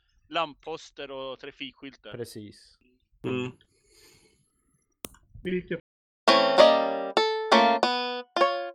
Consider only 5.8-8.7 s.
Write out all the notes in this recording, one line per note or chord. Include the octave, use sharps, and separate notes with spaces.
E3 A3 C4 C#4
G3 A#3 C#4 D5 D#5
A4
A3 A#3 C#4 F4
B3
F4 C#5